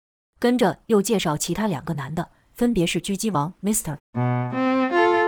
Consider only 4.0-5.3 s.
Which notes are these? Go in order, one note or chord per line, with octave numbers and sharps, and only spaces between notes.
B2
C4
F4 A4